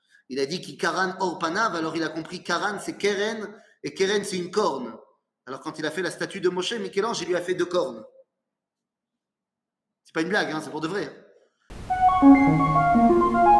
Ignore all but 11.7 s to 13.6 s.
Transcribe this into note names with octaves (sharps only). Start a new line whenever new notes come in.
F#5
C#6
C#4
C7
D#3
C#6
F5
A#3
F4
C6
F5
G#5